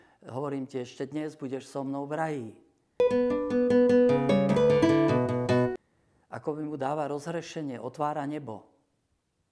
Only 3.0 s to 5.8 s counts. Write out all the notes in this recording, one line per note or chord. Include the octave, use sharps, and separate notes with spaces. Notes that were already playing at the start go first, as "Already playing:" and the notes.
Already playing: B4
B3
D4
B3
B3
B3
C#3
G3 C#5
D2 C#5
B4
D3
E4
D3
B2 F#4
B2
B2 F#4